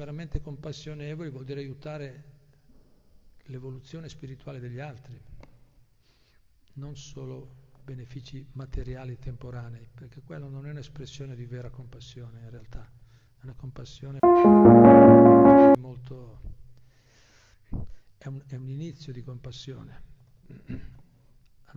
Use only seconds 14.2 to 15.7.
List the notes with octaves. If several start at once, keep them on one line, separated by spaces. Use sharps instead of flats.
F4
G#3
A#2
C#4
A#2
F4
C#4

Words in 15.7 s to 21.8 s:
molto... è un, è un inizio di compassione, al